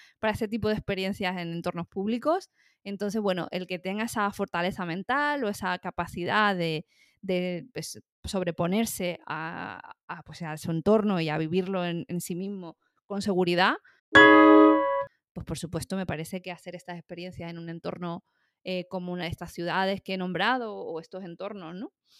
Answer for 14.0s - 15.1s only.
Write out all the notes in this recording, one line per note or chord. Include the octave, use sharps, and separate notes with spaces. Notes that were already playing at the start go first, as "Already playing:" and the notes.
D#4 G#4 C#5 B5 G#6